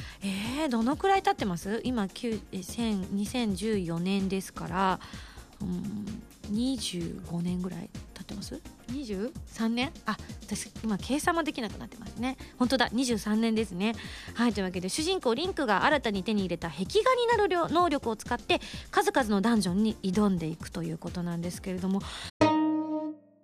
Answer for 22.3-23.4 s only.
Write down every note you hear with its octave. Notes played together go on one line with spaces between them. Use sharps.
D#4